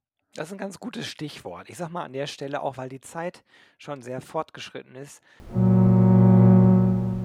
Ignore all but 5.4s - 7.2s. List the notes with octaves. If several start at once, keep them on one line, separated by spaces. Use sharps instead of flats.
A#2 F#3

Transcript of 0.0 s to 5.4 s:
Das ist ein ganz gutes Stichwort. Ich sage mal an der Stelle auch, weil die Zeit schon sehr fortgeschritten ist,